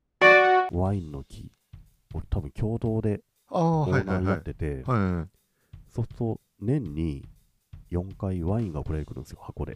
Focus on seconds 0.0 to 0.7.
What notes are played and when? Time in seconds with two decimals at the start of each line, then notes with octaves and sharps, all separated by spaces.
0.21 F#4 D5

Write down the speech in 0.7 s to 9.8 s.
ワインの木を多分共同でああオーナーにないってて、はそうすると年に 4回ワインが送られてくるんですよ、箱で。